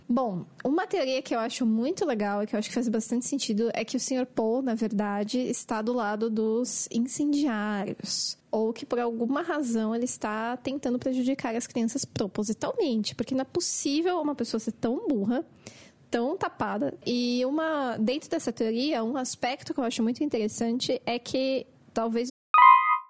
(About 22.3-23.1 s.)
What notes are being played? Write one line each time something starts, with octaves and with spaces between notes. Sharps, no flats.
B5 C6 D#6